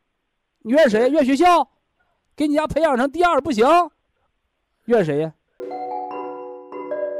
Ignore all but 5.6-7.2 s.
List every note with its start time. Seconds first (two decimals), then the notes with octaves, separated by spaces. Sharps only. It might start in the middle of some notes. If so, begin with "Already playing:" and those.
Already playing: D4 F#4 B4
5.71 F#5
5.91 G#5
6.11 D4 F#4 B4 B5
6.72 D4 F#4 B4 B5
6.91 D5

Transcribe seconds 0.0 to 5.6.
你怨谁？怨学校？给你家培养成第二不行？怨谁呀？